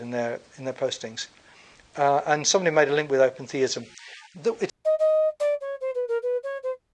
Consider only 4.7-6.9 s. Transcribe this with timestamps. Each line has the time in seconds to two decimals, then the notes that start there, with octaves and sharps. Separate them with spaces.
4.85 D#5
4.99 D#5
5.40 D5
5.61 C#5
5.81 C5
5.95 B4
6.08 A#4
6.22 B4
6.43 C#5
6.63 C5